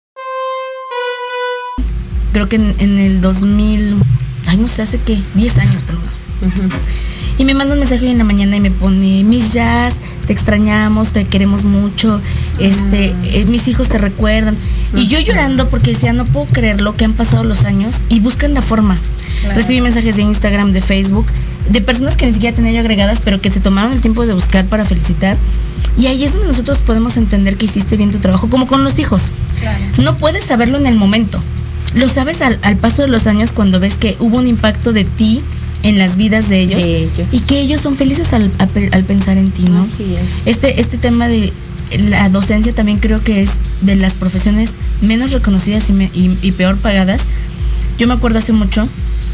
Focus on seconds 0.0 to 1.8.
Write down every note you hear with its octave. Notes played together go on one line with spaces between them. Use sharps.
C5
B4
B4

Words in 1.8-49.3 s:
creo que en, en el 2000, ay no sé, hace qué, 10 años por lo menos. Y me manda un mensaje hoy en la mañana y me pone, Miss Jazz, te extrañamos, te queremos mucho, este, eh, mis hijos te recuerdan. Y yo llorando porque decía, no puedo creerlo que han pasado los años y buscan la forma. Claro. Recibí mensajes de Instagram, de Facebook, de personas que ni siquiera tenía yo agregadas, pero que se tomaron el tiempo de buscar para felicitar. Y ahí es donde nosotros podemos entender que hiciste bien tu trabajo, como con los hijos. Claro. No puedes saberlo en el momento. Lo sabes al, al paso de los años cuando ves que hubo un impacto de ti en las vidas de ellos, De ellos. y que ellos son felices al, pensar en ti, ¿no? Así es. Este, este tema de la docencia también creo que es de las profesiones menos reconocidas y, me- y- y peor pagadas. Yo me acuerdo hace mucho,